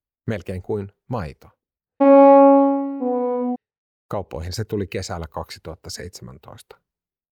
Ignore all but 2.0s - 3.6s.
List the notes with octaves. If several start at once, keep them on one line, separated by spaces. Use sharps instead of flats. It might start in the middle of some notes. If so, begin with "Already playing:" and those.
Already playing: C#4
B3